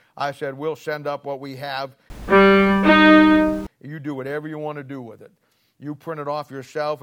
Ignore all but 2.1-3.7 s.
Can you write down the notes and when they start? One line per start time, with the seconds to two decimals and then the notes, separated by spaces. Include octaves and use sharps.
2.30 G3
2.85 D#4